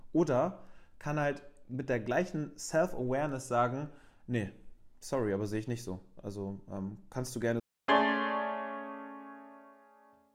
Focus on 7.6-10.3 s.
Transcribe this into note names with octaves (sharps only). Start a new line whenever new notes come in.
A3 C#4 G#4 C#5 D5 C6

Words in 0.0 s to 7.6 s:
oder kann halt mit der gleichen Self-Awareness sagen, nee, sorry, aber sehe ich nicht so. Also ähm, kannst du gerne